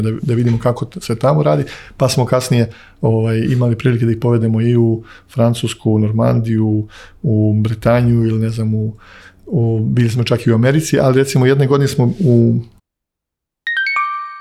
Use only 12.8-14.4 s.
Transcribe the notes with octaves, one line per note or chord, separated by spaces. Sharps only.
A#6
G6
C#7
D6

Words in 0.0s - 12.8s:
da, da vidimo kako se tamo radi, pa smo kasnije ovaj, imali prilike da ih povedemo i u Francusku, u Normandiju, u Britaniju ili ne znam, u, u, bili smo čak i u Americi, ali recimo jedne godine smo u